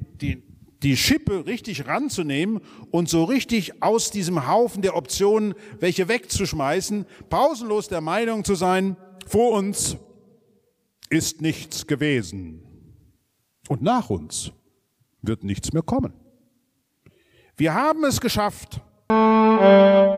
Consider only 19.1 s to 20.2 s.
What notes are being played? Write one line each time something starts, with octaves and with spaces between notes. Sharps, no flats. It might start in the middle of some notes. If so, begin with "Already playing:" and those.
Already playing: A3
G3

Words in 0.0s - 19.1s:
die, die Schippe richtig ranzunehmen und so richtig aus diesem Haufen der Optionen welche wegzuschmeißen, pausenlos der Meinung zu sein, vor uns ist nichts gewesen. Und nach uns wird nichts mehr kommen. Wir haben es geschafft,